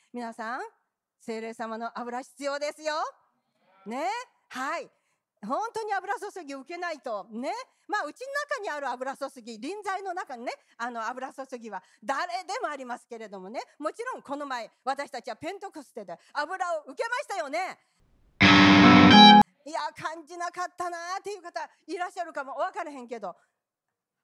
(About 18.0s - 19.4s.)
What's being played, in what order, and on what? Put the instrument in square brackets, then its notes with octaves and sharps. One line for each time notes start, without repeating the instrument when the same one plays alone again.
[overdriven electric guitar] G2 F#3
[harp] F3 B3 E6
[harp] G#3 G#5 [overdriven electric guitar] G5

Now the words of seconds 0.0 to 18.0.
皆さん精霊様の油必要ですよ。ね。はい。本当に油注ぎ受けないとね。まあうちの中にある油注ぎ臨在の中にねあの油注ぎは誰でもありますけれどもね。もちろんこの前私たちはペントコステで油を受けましたよね。